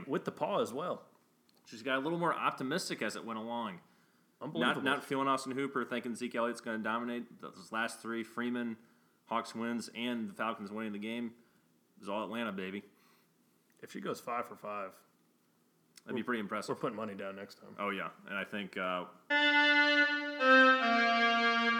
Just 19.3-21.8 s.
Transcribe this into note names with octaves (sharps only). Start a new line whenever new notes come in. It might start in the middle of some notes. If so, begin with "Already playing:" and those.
Already playing: D4 D5
C4 C5
A#3 A#4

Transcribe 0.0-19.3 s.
the with the paw as well. She's got a little more optimistic as it went along. Not, not feeling Austin Hooper, thinking Zeke Elliott's going to dominate. Those last three Freeman, Hawks wins, and the Falcons winning the game. It was all Atlanta, baby. if she goes five for five, That'd be pretty impressive. we're putting money down next time. Oh, yeah. And I think uh,